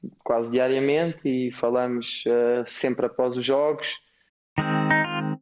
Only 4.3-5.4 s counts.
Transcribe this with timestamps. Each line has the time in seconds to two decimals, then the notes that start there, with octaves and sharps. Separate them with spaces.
4.58 D#3 G#3 C4
4.91 D#4
5.04 F4